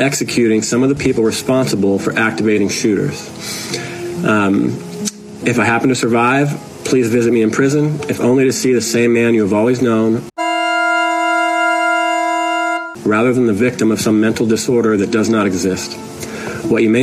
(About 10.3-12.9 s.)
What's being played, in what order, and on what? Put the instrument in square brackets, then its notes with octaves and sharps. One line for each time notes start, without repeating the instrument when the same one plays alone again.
[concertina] E4 F5 F6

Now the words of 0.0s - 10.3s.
executing some of the people responsible for activating shooters. Um, if I happen to survive, please visit me in prison, if only to see the same man you have always known,